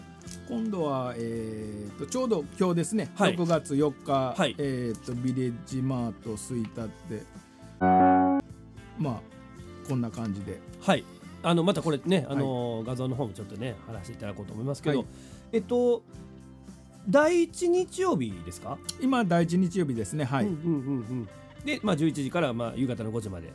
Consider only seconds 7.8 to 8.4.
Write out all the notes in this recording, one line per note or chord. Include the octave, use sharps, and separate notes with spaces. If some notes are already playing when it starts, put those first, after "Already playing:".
Already playing: F#2 F#5
C#4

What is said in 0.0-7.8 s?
今度は、えー、とちょうど今日ですね、はい。6月4日、はい。えー、とビレッジマート吹田って